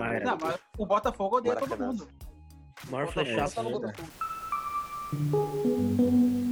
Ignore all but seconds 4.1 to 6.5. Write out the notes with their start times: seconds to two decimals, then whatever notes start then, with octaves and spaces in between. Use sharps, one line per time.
4.21 E6
4.52 D6
5.12 D3
5.33 G#4
5.65 B3
5.78 G2
5.99 B3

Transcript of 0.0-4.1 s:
ah, é. Não, mas o Botafogo odeia todo Maracanã. mundo. O maior flechado. tá é.